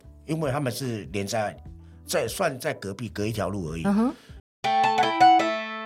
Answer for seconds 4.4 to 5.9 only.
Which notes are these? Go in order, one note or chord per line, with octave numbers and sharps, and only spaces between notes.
A3 G5
A5
F#5
E4 G5
F#5
A3 E5